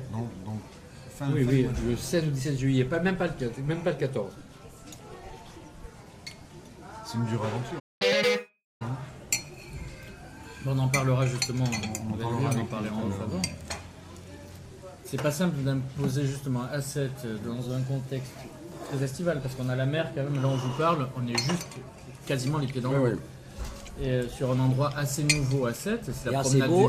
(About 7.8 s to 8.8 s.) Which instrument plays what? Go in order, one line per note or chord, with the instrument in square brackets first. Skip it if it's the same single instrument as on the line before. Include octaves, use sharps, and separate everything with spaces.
[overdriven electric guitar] G3 [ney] B4
[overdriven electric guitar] G#3 [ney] C#5
[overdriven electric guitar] G#3 [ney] B4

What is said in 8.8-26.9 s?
Hein. Bon, on en parlera justement, on, en va parlera on en tout en à off avant. C'est pas simple d'imposer justement A7 dans un contexte très estival parce qu'on a la mer quand même, là où je vous parle, on est juste quasiment les pieds dans l'eau. ouais. Et euh, sur un endroit assez nouveau à 7, c'est Et la assez promenade beau.